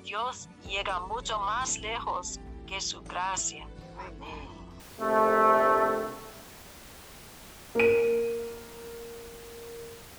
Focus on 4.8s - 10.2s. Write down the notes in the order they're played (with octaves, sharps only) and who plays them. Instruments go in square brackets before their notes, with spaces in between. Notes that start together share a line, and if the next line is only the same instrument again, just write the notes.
[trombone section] A#1 C3 A3
[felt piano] A#3 D#7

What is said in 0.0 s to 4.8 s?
Dios llega mucho más lejos que su gracia. Amén.